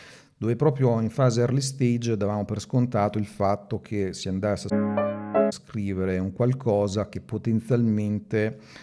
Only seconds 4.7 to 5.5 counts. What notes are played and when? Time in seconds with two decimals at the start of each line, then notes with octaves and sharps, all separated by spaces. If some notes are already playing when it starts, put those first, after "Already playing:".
Already playing: G#2 G#3 C#4
4.97 D5
5.34 G#3 C#4 E5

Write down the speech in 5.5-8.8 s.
scrivere un qualcosa che potenzialmente